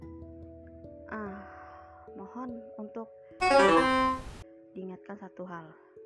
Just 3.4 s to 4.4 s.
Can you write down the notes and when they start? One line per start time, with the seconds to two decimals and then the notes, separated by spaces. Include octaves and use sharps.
3.41 F#4
3.50 C#4
3.59 G3
3.68 E3
3.76 C4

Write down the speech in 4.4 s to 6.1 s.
diingatkan satu hal.